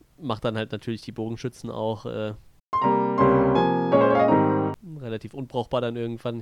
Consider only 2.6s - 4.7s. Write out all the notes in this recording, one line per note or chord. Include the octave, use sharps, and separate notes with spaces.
C6
C3 G3 A#3 A#5
C#2 C3 G3 A#3 C#4 C6
C3 F3 A#3 G#5
A#2 G#3 C#4 C#5
C5
C#5
F5
D#5
G#2 D#3 G3 C4 D#4 A#5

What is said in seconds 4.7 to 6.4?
relativ unbrauchbar dann irgendwann.